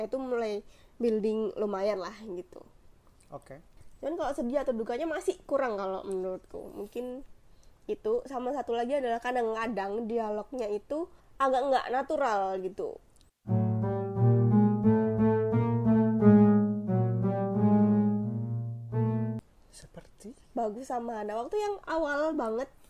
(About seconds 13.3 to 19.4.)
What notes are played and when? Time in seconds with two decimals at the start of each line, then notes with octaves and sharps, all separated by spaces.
13.48 A2 F#3
13.82 G3
14.16 A#2 G3
14.50 G#3
14.84 A2 A3
15.18 A3
15.52 A#2 A#3
15.86 A3
16.20 A2 G#3
16.88 A#2 F#3
17.22 G3
17.56 A2 G#3
18.24 A#2
18.92 A#2 A3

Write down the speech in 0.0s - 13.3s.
Nah itu mulai building lumayan lah gitu. Oke. Cuman kalau sedih atau dukanya masih kurang kalau menurutku. Mungkin itu. Sama satu lagi adalah kadang-kadang dialognya itu agak nggak natural gitu.